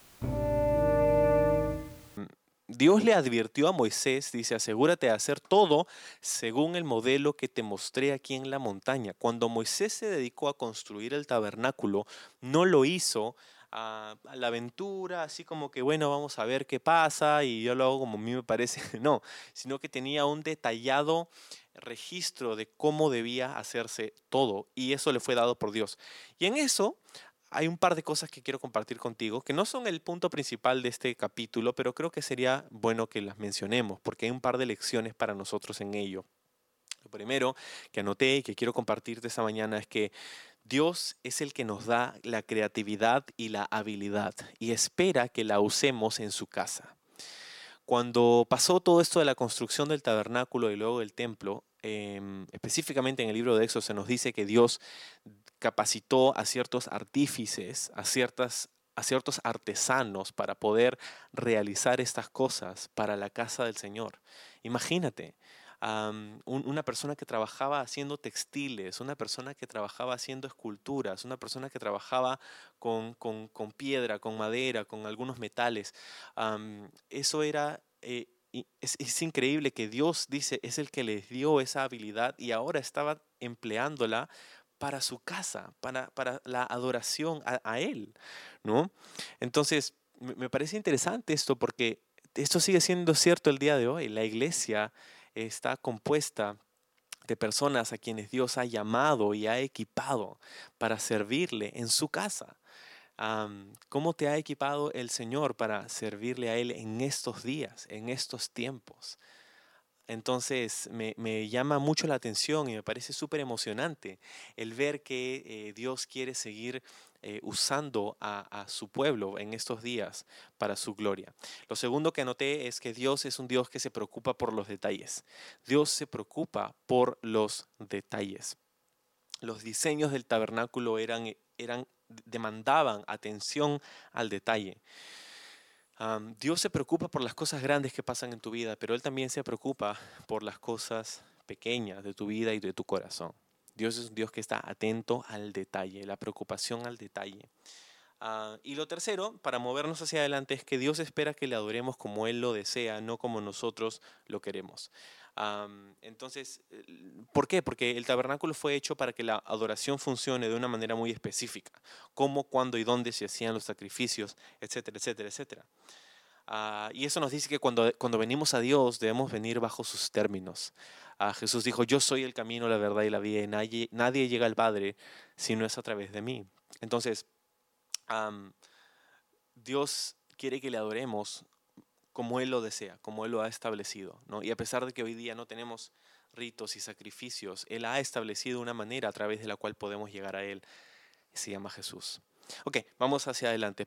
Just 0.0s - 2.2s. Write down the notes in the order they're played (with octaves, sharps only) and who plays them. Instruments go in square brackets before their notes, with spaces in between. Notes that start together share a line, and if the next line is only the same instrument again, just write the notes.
[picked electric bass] E1 A1 C3 [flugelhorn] D4
[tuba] D#3